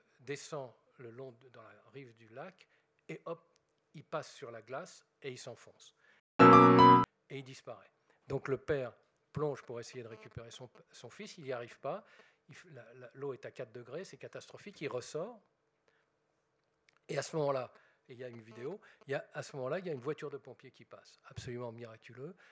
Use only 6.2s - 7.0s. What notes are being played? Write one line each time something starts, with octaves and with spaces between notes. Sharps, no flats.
B2 F#3 A#3 C#4 E6
D6
B5